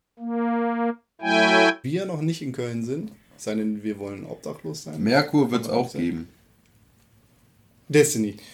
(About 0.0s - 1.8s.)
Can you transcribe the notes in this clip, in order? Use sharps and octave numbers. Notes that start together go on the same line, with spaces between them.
A#3
F#3 A3 E4 G5 G#5